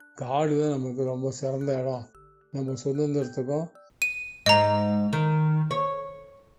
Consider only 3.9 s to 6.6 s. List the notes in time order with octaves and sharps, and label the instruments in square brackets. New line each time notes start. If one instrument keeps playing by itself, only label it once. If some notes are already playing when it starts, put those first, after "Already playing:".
[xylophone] D#7
[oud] G#2 [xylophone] D#5 A#5
[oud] D#3
C#5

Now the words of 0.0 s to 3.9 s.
காடு தான் நமக்கு ரொம்ப சிறந்த இடம். நம்ம சுதந்திரத்துக்கும்